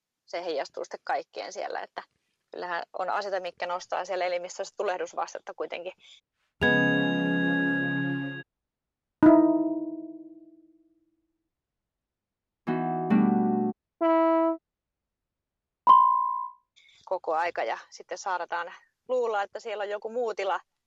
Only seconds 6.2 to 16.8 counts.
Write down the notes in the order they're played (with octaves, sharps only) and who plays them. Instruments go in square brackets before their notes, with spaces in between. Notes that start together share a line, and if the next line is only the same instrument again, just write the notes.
[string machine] C#3 F3 [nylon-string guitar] G#3 B3 [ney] C#4 [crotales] G#6 F7
[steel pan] D#4 E4
[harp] E3 B3 D#4 F#4
B2 G3 A3 D4 F#4
[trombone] E4
[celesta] B5 C6